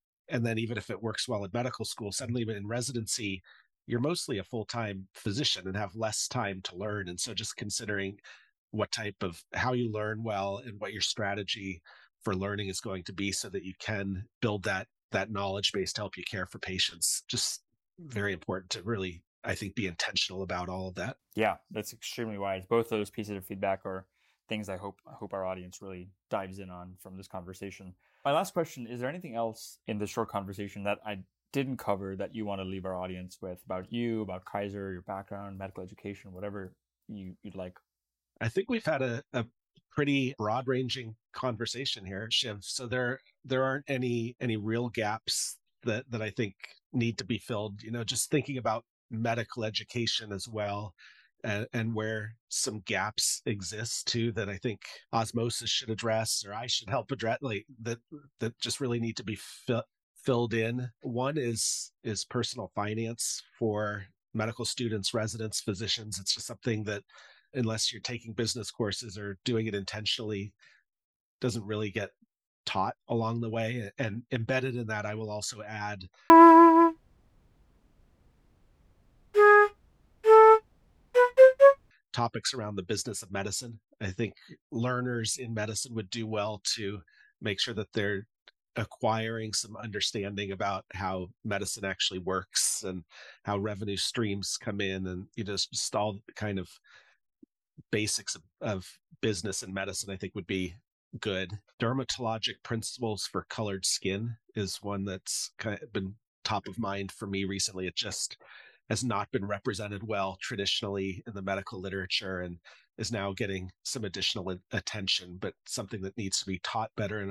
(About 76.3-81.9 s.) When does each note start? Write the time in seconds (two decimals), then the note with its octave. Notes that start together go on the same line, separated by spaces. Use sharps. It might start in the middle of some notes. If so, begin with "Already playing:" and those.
Already playing: E4
79.35 G#4
80.25 A4
81.15 B4
81.38 C5
81.60 C#5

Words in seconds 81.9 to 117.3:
topics around the business of medicine. I think learners in medicine would do well to make sure that they're acquiring some understanding about how medicine actually works and how revenue streams come in and you know just all kind of basics of, of business and medicine i think would be good. Dermatologic principles for colored skin is one that's kind of been top of mind for me recently. It just has not been represented well traditionally in the medical literature and is now getting some additional attention, but something that needs to be taught better in